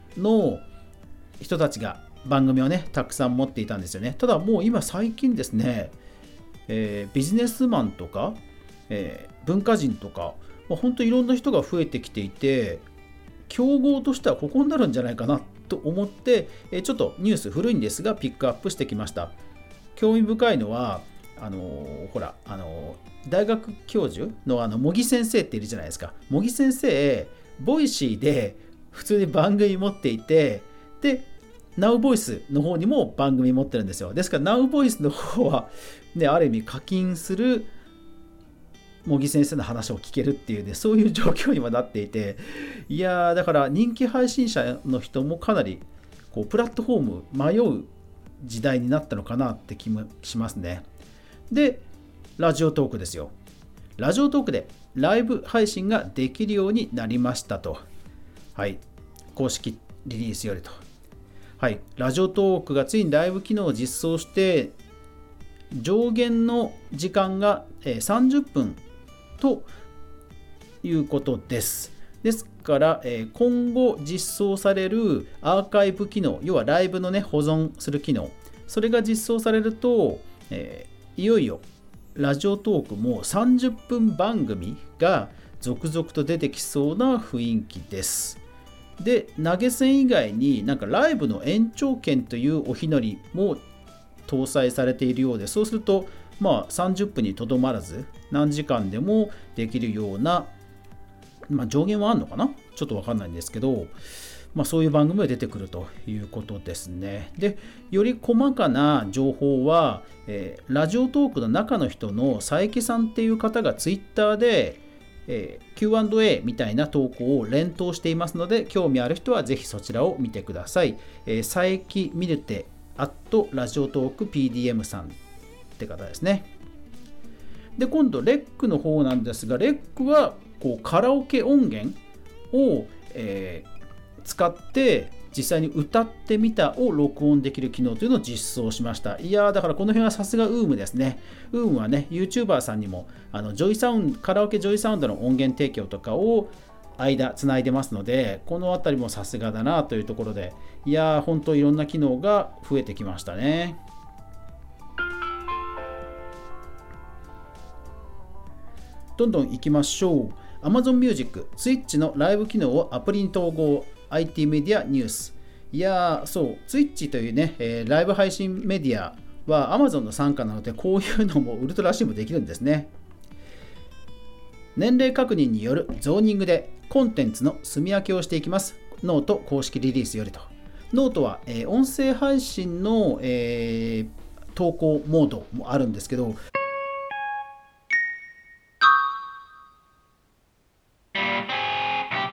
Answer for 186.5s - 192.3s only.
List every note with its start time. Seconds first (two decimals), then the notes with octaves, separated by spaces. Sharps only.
186.55 C#5
187.11 G#5
187.91 A#6 C#7
188.81 C#6 D#6 E6 G6
191.15 A#2 G3
191.49 C4 G#4
192.11 B1 G4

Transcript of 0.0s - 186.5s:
の人たちが番組をね、たくさん持っていたんですよね。ただもう今最近ですね、えー、ビジネスマンとか、えー、文化人とか、まあ、本当いろんな人が増えてきていて競合としてはここになるんじゃないかなと思って、えちょっとニュース古いんですがピックアップしてきました。興味深いのはあのー、ほら、あのー、大学教授のあの茂木先生っているじゃないですか。茂木先生 Voicy で 普通に番組持っていてで Now ボイスの方にも番組持ってるんですよ。ですから Now ボイスの方は ねある意味課金する茂木先生の話を聞けるっていうね、そういう状況にもなっていて、いやー、だから人気配信者の人もかなり、こう、プラットフォーム迷う時代になったのかなって気もしますね。で、ラジオトークですよ。ラジオトークでライブ配信ができるようになりましたと。はい。公式リリースよりと。はい。ラジオトークがついにライブ機能を実装して、上限の時間が30分 ということです。ですから、え今後実装されるアーカイブ機能、要はライブのね、保存する機能、それが実装されると、えいよいよ ラジオトークも30分番組が 続々と出てきそうな雰囲気です。で、投げ銭以外になんかライブの延長券というおひのりも搭載されているようで、そうすると まあ、30分にとどまらず何時間でもできるような、まあ、上限はあるのかな？ちょっとわかんないんですけど、まあ、そういう番組が出てくるということですね。で、より細かな情報は、えー、ラジオトークの中の人の佐伯さんっていう方がツイッターで、えー、Q&A みたいな投稿を連投していますので、興味ある人はぜひそちらを見てください。えー、佐伯ミルテ アットラジオトーク PDM さん って方ですね。で、今度、レックの方なんですが、レックはこうカラオケ音源を、えー、使って実際に歌ってみたを録音できる機能というのを実装しました。いやー、だからこの辺はさすが UM ですね。UM はね、YouTuber さんにもあのジョイサウン、カラオケ JOYSOUND の音源提供とかを 間つないでますので、この辺りもさすがだなというところで、いやー、本当いろんな機能が増えてきましたね。どんどん行きましょう。Amazon Music、Twitch のライブ機能をアプリに統合、 ITmedia NEWS。いやー、そう、Twitch というね、えー、ライブ配信メディア は Amazon の傘下なので、こういうのもウルトラ C もできるんですね。年齢確認によるゾーニングでコンテンツの住み分けをしていきます。ノート公式リリースよりと。ノートは、えー、音声配信の、えー、投稿モードもあるんですけど、